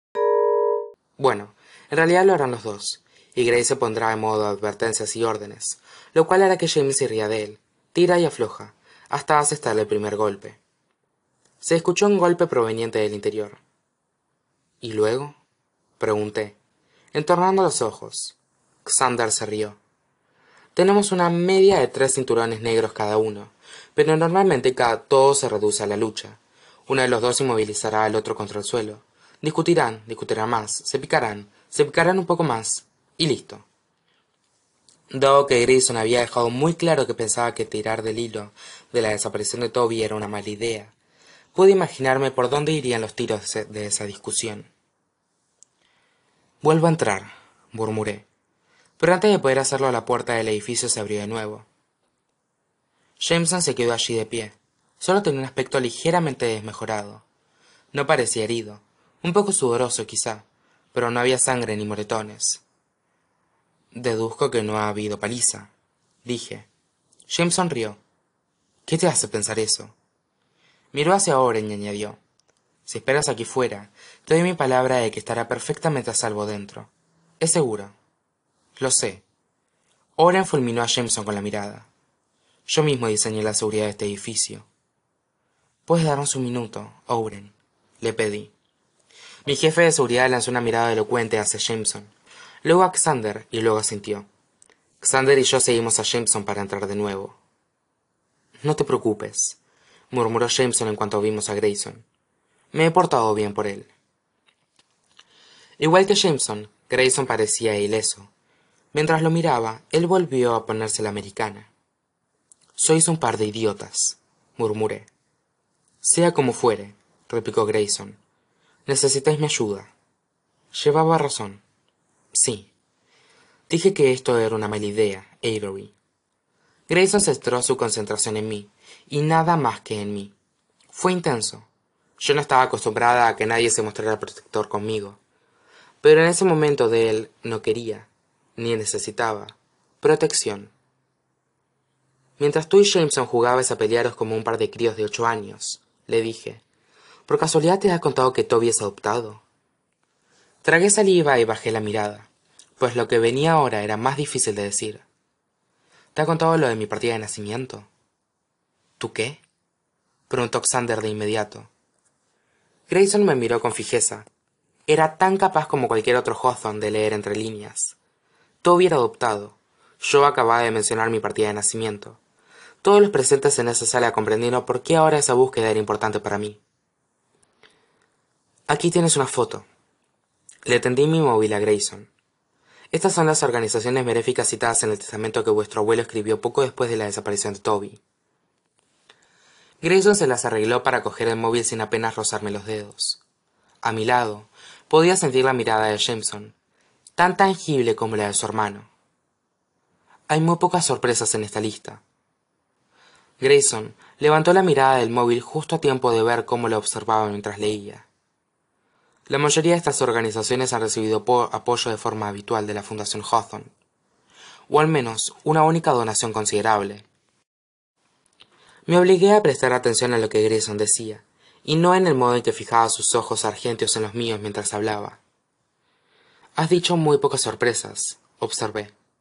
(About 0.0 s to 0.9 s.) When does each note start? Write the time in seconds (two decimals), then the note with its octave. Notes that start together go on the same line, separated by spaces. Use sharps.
0.15 G#4 A#4 D5 A#5 B5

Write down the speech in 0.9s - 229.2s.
Bueno, en realidad lo harán los dos, y Gray se pondrá en modo advertencias y órdenes, lo cual hará que James se ría de él, tira y afloja, hasta asestarle el primer golpe. Se escuchó un golpe proveniente del interior. ¿Y luego? pregunté, entornando los ojos. Xander se rió. Tenemos una media de tres cinturones negros cada uno, pero normalmente cada todo se reduce a la lucha. Uno de los dos inmovilizará al otro contra el suelo. Discutirán, discutirán más, se picarán, se picarán un poco más, y listo. Dado que Grayson había dejado muy claro que pensaba que tirar del hilo de la desaparición de Toby era una mala idea, pude imaginarme por dónde irían los tiros de esa discusión. Vuelvo a entrar, murmuré. Pero antes de poder hacerlo la puerta del edificio se abrió de nuevo. Jameson se quedó allí de pie. Solo tenía un aspecto ligeramente desmejorado. No parecía herido, un poco sudoroso quizá, pero no había sangre ni moretones. Deduzco que no ha habido paliza, dije. Jameson rió. ¿Qué te hace pensar eso? Miró hacia Oren y añadió. Si esperas aquí fuera, te doy mi palabra de que estará perfectamente a salvo dentro. Es seguro. Lo sé. Oren fulminó a Jameson con la mirada. Yo mismo diseñé la seguridad de este edificio. ¿Puedes darnos un minuto, Oren? Le pedí. Mi jefe de seguridad lanzó una mirada elocuente hacia Jameson, luego a Xander y luego asintió. Xander y yo seguimos a Jameson para entrar de nuevo. No te preocupes, murmuró Jameson en cuanto vimos a Grayson. Me he portado bien por él. Igual que Jameson, Grayson parecía ileso. Mientras lo miraba, él volvió a ponerse la americana. Sois un par de idiotas, murmuré. Sea como fuere, replicó Grayson. Necesitáis mi ayuda. Llevaba razón. Sí. Dije que esto era una mala idea, Avery. Grayson centró su concentración en mí, y nada más que en mí. Fue intenso. Yo no estaba acostumbrada a que nadie se mostrara protector conmigo. Pero en ese momento de él no quería, ni necesitaba, protección. Mientras tú y Jameson jugabais a pelearos como un par de críos de ocho años, le dije, ¿por casualidad te ha contado que Toby es adoptado? Tragué saliva y bajé la mirada, pues lo que venía ahora era más difícil de decir. ¿Te ha contado lo de mi partida de nacimiento? ¿Tú qué? preguntó Xander de inmediato. Grayson me miró con fijeza. Era tan capaz como cualquier otro Hawthorne de leer entre líneas. Toby era adoptado. Yo acababa de mencionar mi partida de nacimiento. Todos los presentes en esa sala comprendieron por qué ahora esa búsqueda era importante para mí. Aquí tienes una foto. Le tendí mi móvil a Grayson. Estas son las organizaciones benéficas citadas en el testamento que vuestro abuelo escribió poco después de la desaparición de Toby. Grayson se las arregló para coger el móvil sin apenas rozarme los dedos. A mi lado, podía sentir la mirada de Jameson, tan tangible como la de su hermano. Hay muy pocas sorpresas en esta lista. Grayson levantó la mirada del móvil justo a tiempo de ver cómo lo observaba mientras leía. La mayoría de estas organizaciones han recibido apoyo de forma habitual de la Fundación Hawthorne, o al menos una única donación considerable, me obligué a prestar atención a lo que Grayson decía, y no en el modo en que fijaba sus ojos argentios en los míos mientras hablaba. Has dicho muy pocas sorpresas, observé.